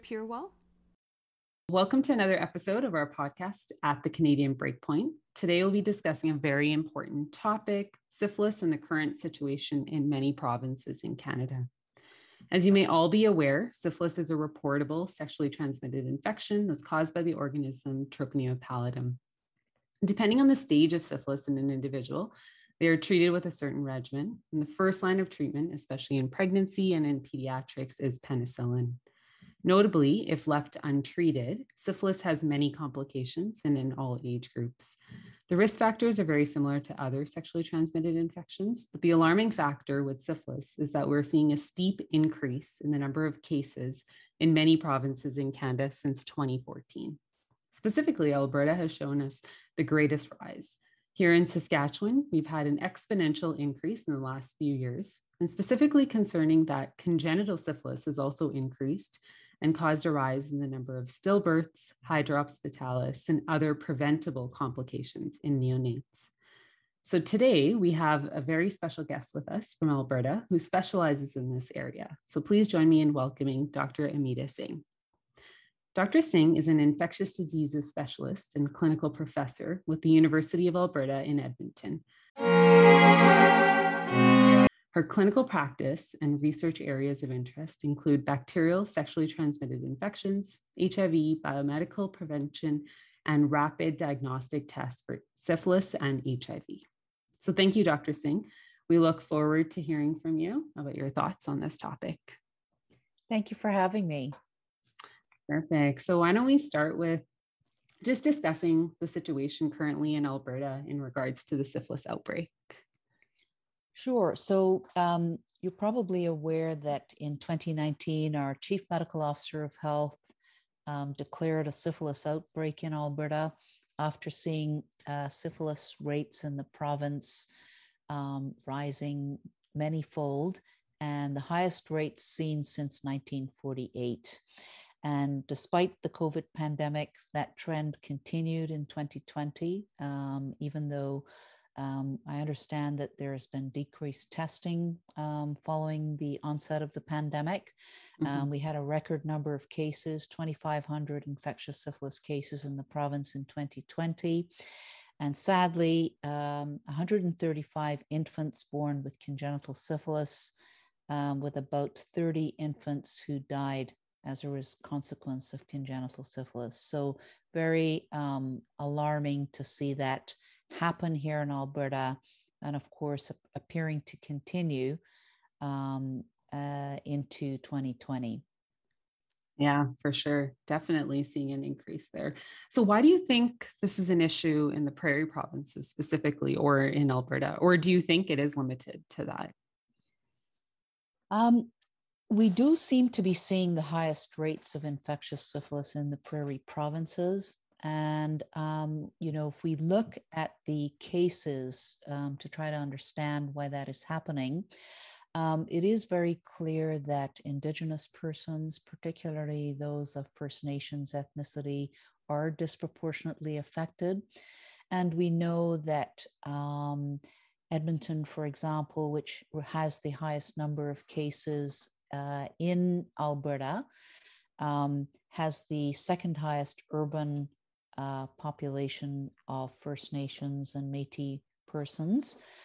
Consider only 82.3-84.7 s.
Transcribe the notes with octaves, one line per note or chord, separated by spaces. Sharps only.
F3 A#3 C#4 A#4
G#4
G4
B2 G#3 C4 F#4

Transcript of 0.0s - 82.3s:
Purewal? Welcome to another episode of our podcast at the Canadian Breakpoint. Today, we'll be discussing a very important topic syphilis and the current situation in many provinces in Canada. As you may all be aware, syphilis is a reportable sexually transmitted infection that's caused by the organism Treponema pallidum. Depending on the stage of syphilis in an individual, they are treated with a certain regimen. And the first line of treatment, especially in pregnancy and in pediatrics, is penicillin. Notably, if left untreated, syphilis has many complications and in all age groups. The risk factors are very similar to other sexually transmitted infections, but the alarming factor with syphilis is that we're seeing a steep increase in the number of cases in many provinces in Canada since 2014. Specifically, Alberta has shown us the greatest rise. Here in Saskatchewan, we've had an exponential increase in the last few years, and specifically concerning that congenital syphilis has also increased and caused a rise in the number of stillbirths, hydrops and other preventable complications in neonates. So today we have a very special guest with us from Alberta who specializes in this area. So please join me in welcoming Dr. Ameeta Singh. Dr. Singh is an infectious diseases specialist and clinical professor with the University of Alberta in Edmonton.